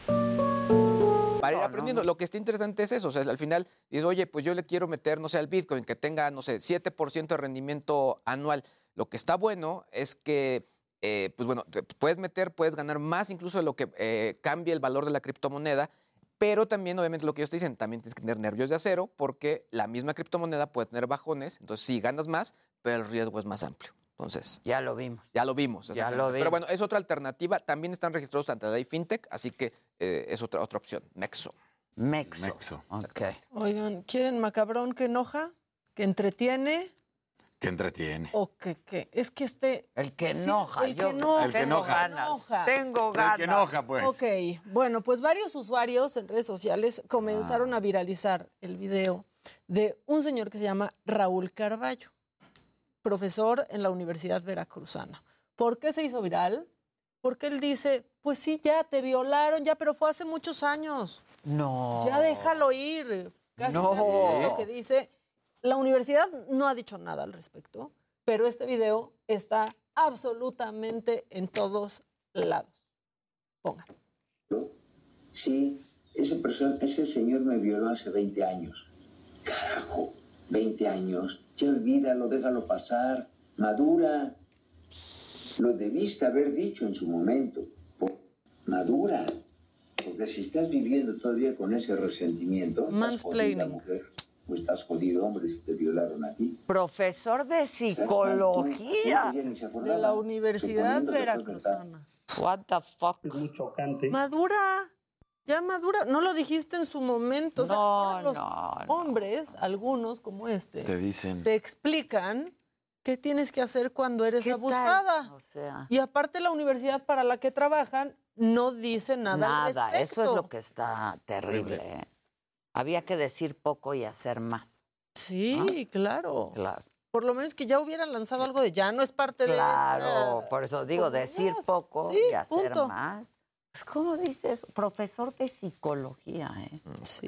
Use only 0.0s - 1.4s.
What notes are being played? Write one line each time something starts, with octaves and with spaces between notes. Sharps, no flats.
A#2 F#3 A#3 D5
C#5
A#2 F#3 A#3 A4
G#4